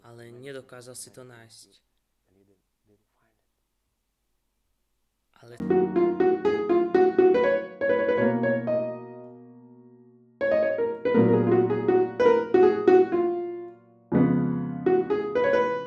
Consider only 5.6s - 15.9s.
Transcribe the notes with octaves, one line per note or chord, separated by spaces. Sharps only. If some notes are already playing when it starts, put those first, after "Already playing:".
Already playing: F#2 D#3 A#3
F#4
F4
F#4
G#4
F4
F#4
F#4
B4
C#5
C#5
B4
C#5
B4
B2 A#3 C#5
C#5
D#5
C#5
D#5
C#5
A#4
B4
A#2 F#3 B3 A#4
A#4
G#4
F4
F#4
G#4
F#4
B4
A#4
F#4
G#4
F#4
F4
F2 C#3 G#3 B3
F#4
G#4
B4
C#5
B4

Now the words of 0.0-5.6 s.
ale nedokázal si to nájsť. Ale